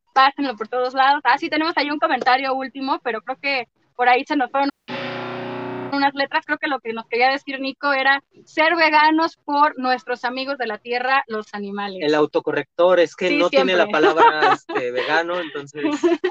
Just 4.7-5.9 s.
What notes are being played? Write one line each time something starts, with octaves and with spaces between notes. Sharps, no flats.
B2 C#4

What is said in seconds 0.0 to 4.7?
Pásenlo por todos lados. Ah, sí, tenemos ahí un comentario último, pero creo que por ahí se nos fueron